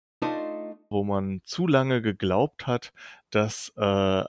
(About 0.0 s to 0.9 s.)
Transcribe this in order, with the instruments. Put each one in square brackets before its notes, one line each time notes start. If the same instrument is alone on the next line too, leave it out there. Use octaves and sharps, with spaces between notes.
[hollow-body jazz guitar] A3 D4 D#4 F4 C5 D#5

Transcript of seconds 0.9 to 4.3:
wo man zu lange geglaubt hat, dass äh,